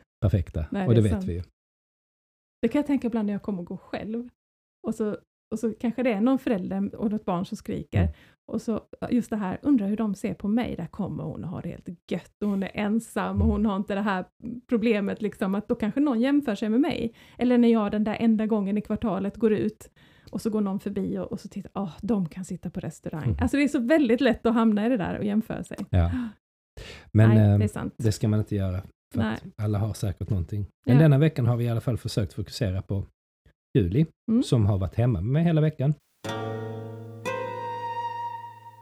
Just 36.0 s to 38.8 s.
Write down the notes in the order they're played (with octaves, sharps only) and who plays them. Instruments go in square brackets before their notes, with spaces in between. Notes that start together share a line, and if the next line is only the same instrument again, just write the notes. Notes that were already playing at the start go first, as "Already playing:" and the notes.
[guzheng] A2 A#3
[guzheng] B4 C5 [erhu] A#5